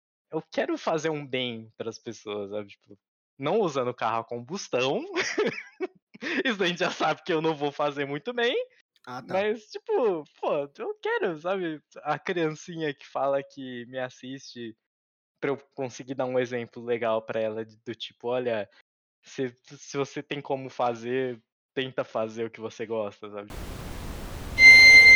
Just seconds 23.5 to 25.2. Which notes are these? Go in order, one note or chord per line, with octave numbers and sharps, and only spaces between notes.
C7